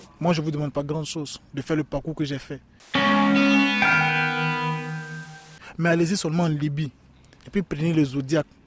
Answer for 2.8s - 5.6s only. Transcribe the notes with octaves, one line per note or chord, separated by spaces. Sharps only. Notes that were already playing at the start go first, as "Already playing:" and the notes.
E2 G#3 C#4
B3
D#3 G5 F6